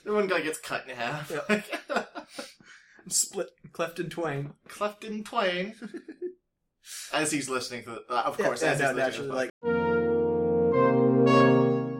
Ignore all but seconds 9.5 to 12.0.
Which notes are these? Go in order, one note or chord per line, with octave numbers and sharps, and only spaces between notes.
F2 D#3 A#3 A#4
C3 D#3 A#3 C5
C#5